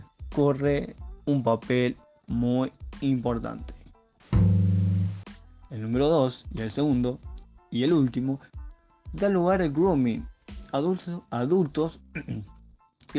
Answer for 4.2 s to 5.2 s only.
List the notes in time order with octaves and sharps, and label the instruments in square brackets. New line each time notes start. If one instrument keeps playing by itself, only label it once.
[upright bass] G2 F3